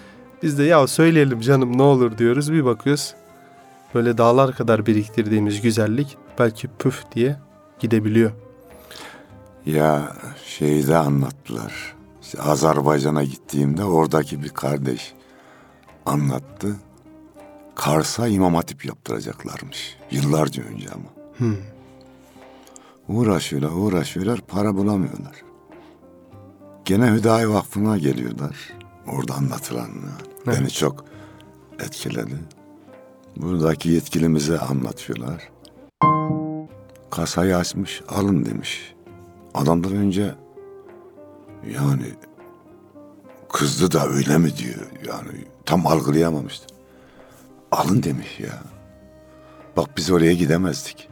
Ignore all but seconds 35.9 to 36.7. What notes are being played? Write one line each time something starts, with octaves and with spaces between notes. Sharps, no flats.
D#3 C6
D#3